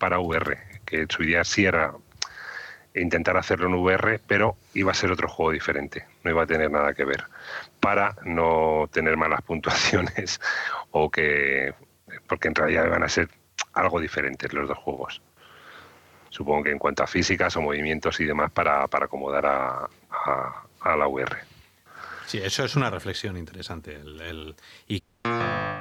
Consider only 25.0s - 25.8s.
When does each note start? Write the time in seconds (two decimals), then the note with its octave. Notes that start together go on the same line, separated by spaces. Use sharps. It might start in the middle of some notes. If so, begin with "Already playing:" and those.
25.25 A#2
25.40 G1